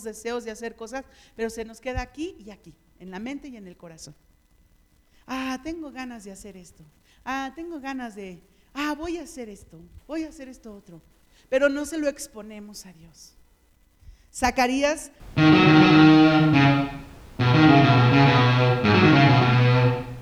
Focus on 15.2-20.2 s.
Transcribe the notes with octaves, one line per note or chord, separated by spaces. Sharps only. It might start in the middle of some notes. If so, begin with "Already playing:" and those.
D#3
F#3
D#3
F#3
D#3
C#3
B2
D#3
C#3
B2
B2
C#3
B2
G#2
F#3
D#3
C#3
B2
B2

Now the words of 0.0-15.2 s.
deseos de hacer cosas, pero se nos queda aquí y aquí, en la mente y en el corazón. Ah, tengo ganas de hacer esto. Ah, tengo ganas de, ah, voy a hacer esto, voy a hacer esto otro. Pero no se lo exponemos a Dios. Zacarías